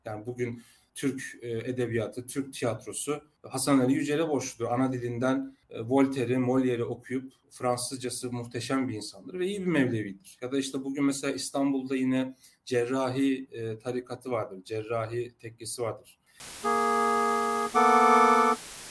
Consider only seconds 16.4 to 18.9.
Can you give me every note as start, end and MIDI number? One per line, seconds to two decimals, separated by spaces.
16.64 17.66 58
16.64 17.66 68
17.75 18.52 58
17.75 18.52 59
17.75 18.52 69
17.75 18.52 78
17.75 18.52 86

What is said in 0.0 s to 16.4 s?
Yani bugün Türk e, edebiyatı, Türk tiyatrosu Hasan Ali Yücel'e borçludur. Ana dilinden e, Voltaire'i, Molière'i okuyup Fransızcası muhteşem bir insandır ve iyi bir Mevlevidir. Ya da işte bugün mesela İstanbul'da yine cerrahi e, tarikatı vardır, cerrahi tekkesi vardır.